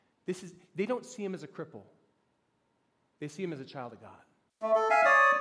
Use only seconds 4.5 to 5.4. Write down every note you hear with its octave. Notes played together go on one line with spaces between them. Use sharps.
A3
A4
E5 F5 G#5
C#5 D5 D#6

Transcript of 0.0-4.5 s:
This is, they don't see him as a cripple. They see him as a child of God.